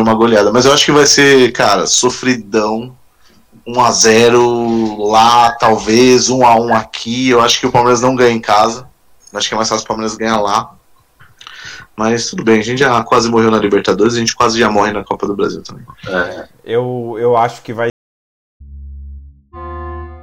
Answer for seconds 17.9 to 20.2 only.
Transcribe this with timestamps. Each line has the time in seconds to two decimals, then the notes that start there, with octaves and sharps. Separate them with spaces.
18.60 C#2
19.53 D#2 F3 B3 F4